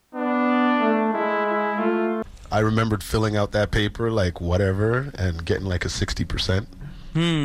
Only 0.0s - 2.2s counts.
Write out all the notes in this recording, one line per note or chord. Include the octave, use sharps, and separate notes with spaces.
B3 D4
A3
G#3 E4
E4
A3 F4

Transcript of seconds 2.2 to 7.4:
I remembered filling out that paper, like whatever, and getting like a 60%. Hmm.